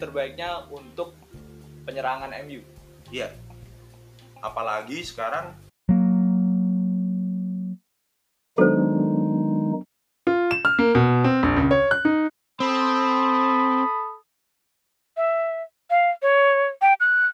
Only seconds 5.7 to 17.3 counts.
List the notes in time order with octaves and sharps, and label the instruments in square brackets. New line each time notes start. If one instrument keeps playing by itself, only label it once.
[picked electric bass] F#3 A#3
[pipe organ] D#3 G#3 D#4 [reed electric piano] F#3 B3 D4 [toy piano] A4 C5
[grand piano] F4
E7
F6
A#3
B2
C4
A#1
C#2
C#5
F#6
D#4
[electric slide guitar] C4 [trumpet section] A4 B5 D#6
[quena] E5
F5
C#5
G5
F#6